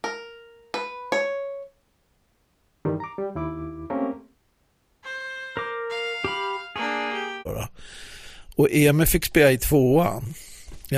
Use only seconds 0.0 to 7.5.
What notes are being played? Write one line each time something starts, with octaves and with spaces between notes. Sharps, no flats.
A#4
B4
C#5
G2 D#3 E3 G3
A#5 D6
G3
D#2 E4 D6
A3 A#3 C4 C#4 G4 A#4
C5
A#4 D6
F5
G4 B5
A#3 D4 G#4
G4